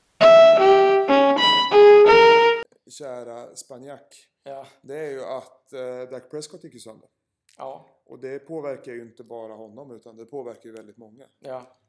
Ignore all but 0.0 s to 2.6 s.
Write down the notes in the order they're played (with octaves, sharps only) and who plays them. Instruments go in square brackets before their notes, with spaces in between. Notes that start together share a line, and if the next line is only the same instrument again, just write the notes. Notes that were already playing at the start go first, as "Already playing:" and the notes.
[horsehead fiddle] E5
G4
C#4
B5
G#4
A#4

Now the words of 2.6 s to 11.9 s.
kära spanjack. ja. Det är ju att eh, Dak Prescott gick ju sönder. ja. Och det påverkar ju inte bara honom utan det påverkar ju väldigt många. Ja.